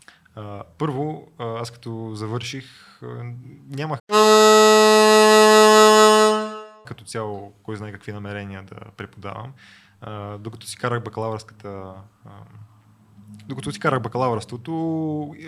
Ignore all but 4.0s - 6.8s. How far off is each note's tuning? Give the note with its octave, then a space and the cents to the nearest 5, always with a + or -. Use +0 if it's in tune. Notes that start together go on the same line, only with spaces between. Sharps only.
A3 -40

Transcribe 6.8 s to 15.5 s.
като цяло кой знае какви намерения да преподавам. А, докато си карах бакалавърската. Докато си карах бакалавърството,